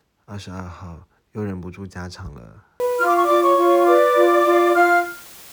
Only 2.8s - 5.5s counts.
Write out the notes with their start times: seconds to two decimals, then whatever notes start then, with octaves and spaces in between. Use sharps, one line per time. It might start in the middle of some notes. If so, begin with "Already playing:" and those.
Already playing: B4
2.99 F4 F6
3.07 D6
3.16 C#6
3.25 F4 D5 D6
3.42 C#5 C#6
3.57 F4
3.79 C#6
3.87 B4 D5 D6
4.16 F4
4.45 F4
4.75 F4 F5 F6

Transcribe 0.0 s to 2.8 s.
二十二号，又忍不住加场了